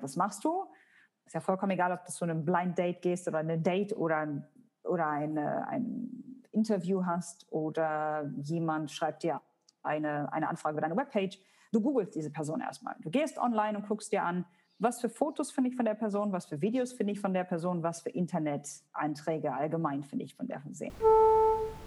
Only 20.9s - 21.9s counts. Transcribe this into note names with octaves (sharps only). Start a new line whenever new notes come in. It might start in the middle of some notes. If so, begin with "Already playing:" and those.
A4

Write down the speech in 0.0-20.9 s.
Was machst du? Ist ja vollkommen egal, ob du zu einem Blind Date gehst oder eine Date oder, oder eine, ein Interview hast oder jemand schreibt dir eine, eine Anfrage über deine Webpage. Du googelst diese Person erstmal. Du gehst online und guckst dir an, was für Fotos finde ich von der Person, was für Videos finde ich von der Person, was für Internet-Einträge allgemein finde ich von der